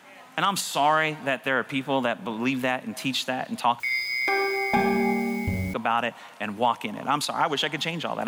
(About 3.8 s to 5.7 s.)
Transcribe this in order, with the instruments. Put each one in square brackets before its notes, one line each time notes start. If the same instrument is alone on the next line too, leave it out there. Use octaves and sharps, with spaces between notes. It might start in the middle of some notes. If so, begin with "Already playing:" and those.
[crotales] C7 C#7
[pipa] G4
[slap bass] G3 A#3 [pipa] G4 G#5
[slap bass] F#2